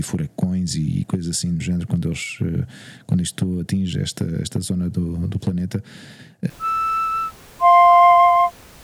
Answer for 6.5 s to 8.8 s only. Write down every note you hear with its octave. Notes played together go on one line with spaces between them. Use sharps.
E6
F5 C6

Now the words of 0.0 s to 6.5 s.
e furacões e, coisas assim do género, quando, eles, quando isto atinge esta, esta zona do, do planeta,